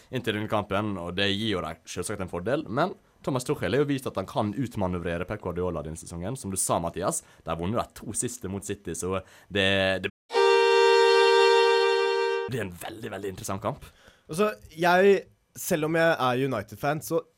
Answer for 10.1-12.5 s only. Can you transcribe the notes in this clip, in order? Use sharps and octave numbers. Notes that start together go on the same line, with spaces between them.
G4 A#4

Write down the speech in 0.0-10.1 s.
inntil denne kampen, og det gir jo dem selvsagt en fordel. Men Thomas Tuchel har jo vist at han kan utmanøvrere Pep Guardiola denne sesongen. Som du sa, Mathias, de har vunnet de to siste mot City, så det, det